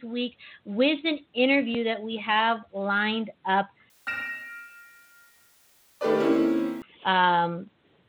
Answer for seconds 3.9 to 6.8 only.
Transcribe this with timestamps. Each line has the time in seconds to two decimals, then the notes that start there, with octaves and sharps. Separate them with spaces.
4.07 F6 A#6 D7 E7
6.01 D#3 A3 G4 B4 D5
6.19 D#3 A#3 C4 C#4 E4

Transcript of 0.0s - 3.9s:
week with an interview that we have lined up.